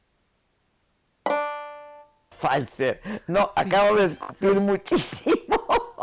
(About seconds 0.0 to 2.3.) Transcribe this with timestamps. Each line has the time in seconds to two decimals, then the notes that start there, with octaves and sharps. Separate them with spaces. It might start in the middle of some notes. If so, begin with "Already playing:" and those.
1.26 D4 B5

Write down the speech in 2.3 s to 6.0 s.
Pfizer. No, acabo de escupir muchísimo.